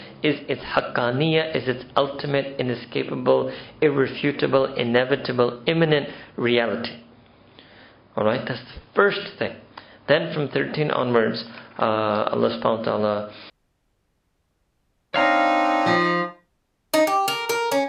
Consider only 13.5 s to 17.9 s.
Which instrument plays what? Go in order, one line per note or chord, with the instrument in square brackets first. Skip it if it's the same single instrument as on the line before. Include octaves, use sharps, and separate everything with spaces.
[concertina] C4 D4 [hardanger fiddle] D#4 [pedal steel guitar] C#5 F5 A#5
[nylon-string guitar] F3
[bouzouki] D#4
G4
A#4
A#4
C#4